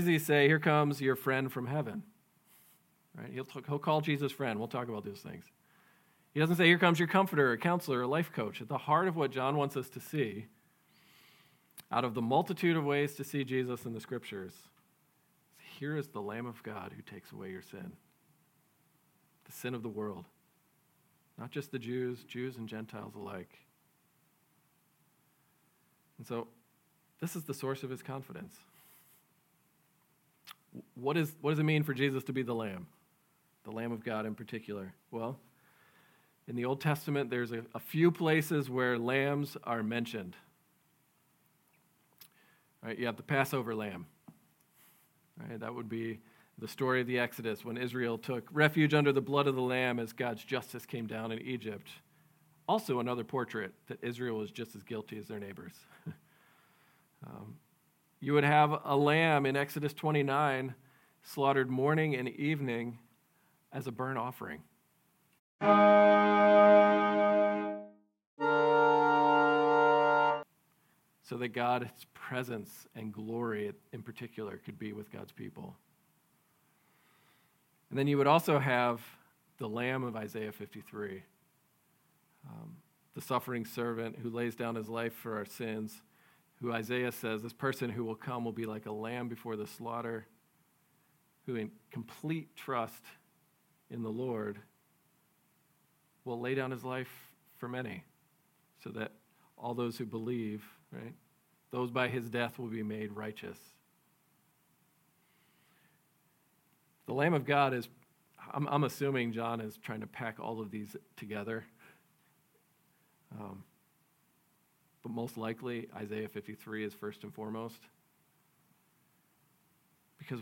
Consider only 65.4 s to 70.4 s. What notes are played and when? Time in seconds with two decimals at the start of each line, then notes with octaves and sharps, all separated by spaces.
65.61 G#3 D#4
68.40 D3 D4 A#4 A#5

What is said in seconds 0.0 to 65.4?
he say, Here comes your friend from heaven. Right? He'll, he'll call Jesus friend. We'll talk about those things. He doesn't say, Here comes your comforter, a counselor, a life coach. At the heart of what John wants us to see, out of the multitude of ways to see Jesus in the scriptures, here is the Lamb of God who takes away your sin, the sin of the world. Not just the Jews, Jews and Gentiles alike. And so, this is the source of his confidence. What, is, what does it mean for Jesus to be the Lamb? the Lamb of God in particular? Well, in the Old Testament, there's a, a few places where lambs are mentioned. Right, you have the Passover lamb. Right, that would be the story of the Exodus when Israel took refuge under the blood of the lamb as God's justice came down in Egypt. Also, another portrait that Israel was just as guilty as their neighbors. um, you would have a lamb in Exodus 29 slaughtered morning and evening as a burnt offering